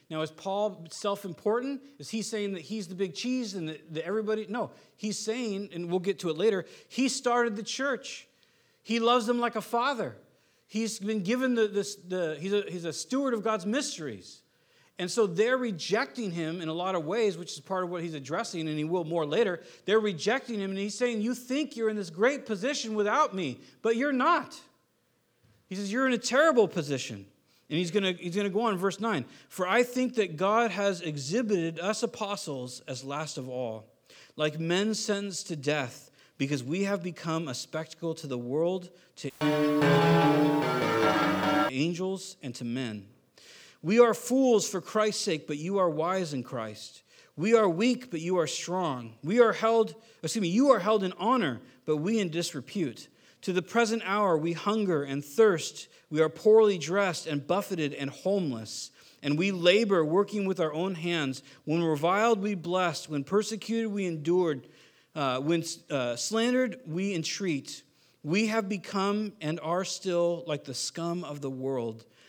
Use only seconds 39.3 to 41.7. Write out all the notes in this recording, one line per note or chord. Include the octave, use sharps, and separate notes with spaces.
D3
C#3 E3
C#3 E3
D3
B2
A2
G2
F#2
G2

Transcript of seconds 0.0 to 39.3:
Now, is Paul self important? Is he saying that he's the big cheese and that, everybody? No, he's saying, and we'll get to it later, he started the church. He loves them like a father. He's been given the, the he's, a, he's a steward of God's mysteries. And so they're rejecting him in a lot of ways, which is part of what he's addressing, and he will more later. They're rejecting him, and he's saying, You think you're in this great position without me, but you're not. He says, You're in a terrible position. And he's going he's to go on, verse 9. For I think that God has exhibited us apostles as last of all, like men sentenced to death, because we have become a spectacle to the world, to